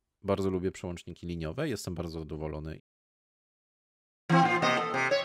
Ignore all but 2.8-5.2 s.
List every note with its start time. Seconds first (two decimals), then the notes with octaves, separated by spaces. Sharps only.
4.29 E3 C4
4.43 A#2 F4
4.62 C3 A#3 D#5
4.78 A4
4.94 C3
5.11 C#5